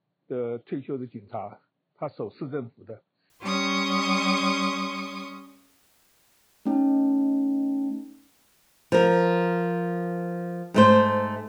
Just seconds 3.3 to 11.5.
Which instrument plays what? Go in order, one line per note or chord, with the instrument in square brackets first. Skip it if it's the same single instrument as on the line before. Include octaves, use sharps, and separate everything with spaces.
[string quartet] G3 C#4 C6 C#6 D#6
[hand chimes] A3 C#4 D#4
[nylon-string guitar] F3 A#4
G#2 A3 C5